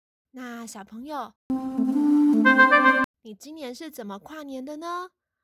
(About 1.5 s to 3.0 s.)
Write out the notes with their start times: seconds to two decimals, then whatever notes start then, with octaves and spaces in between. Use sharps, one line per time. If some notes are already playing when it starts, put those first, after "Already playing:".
Already playing: C4
1.78 A3
1.85 C4
1.93 D4
2.33 A3
2.45 C4 C5
2.59 C5
2.72 D5
2.85 C5
2.89 C4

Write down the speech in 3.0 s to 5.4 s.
你今年是怎么跨年的呢？